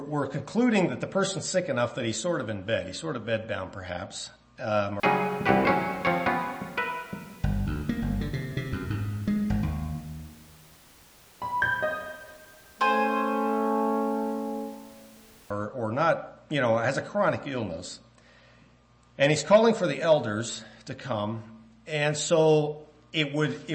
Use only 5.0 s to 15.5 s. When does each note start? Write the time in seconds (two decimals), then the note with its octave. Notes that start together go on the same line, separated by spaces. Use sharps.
5.03 C#3 F#3 G3 C#4 D#4 G#4
5.46 C2 E3 F#4 G4 B4
5.65 F#3 C#4 C5
6.05 F3 C4 C#5
6.26 B3 C#4 F4 G4
6.77 A#4 B4 E5
7.44 G1
7.67 D2
7.89 A#3
8.02 G1
8.21 D3
8.33 C3
8.57 C3
8.73 F#2
8.90 G#2
9.27 G#3
9.50 G#1
9.63 D#2
11.42 B5
11.62 G6
11.82 D#5
12.81 A3 C#4 C5 G#5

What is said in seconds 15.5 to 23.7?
or, or not, you know, has a chronic illness. And he's calling for the elders to come. And so it would, it